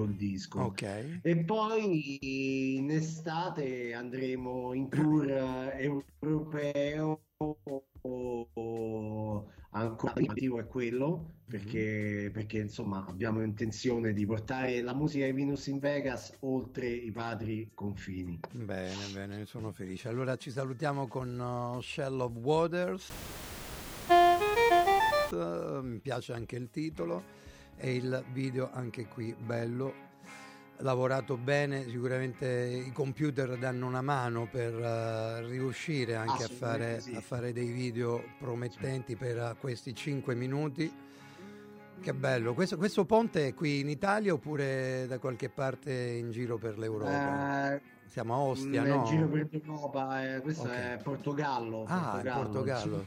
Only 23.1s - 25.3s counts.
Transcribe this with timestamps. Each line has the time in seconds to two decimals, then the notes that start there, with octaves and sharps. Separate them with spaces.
24.10 F4
24.40 G#4
24.56 A#4
24.71 F4
24.86 G4
25.00 A5
25.12 D5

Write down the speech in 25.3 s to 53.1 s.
uh, mi piace anche il titolo e il video anche qui bello. Lavorato bene, sicuramente i computer danno una mano per uh, riuscire anche a fare, sì. a fare dei video promettenti per uh, questi 5 minuti. Che bello, questo, questo ponte è qui in Italia oppure da qualche parte in giro per l'Europa? Eh, Siamo a Ostia, no? giro per l'Europa, eh, questo Ok. è Portogallo. Ah, in Portogallo.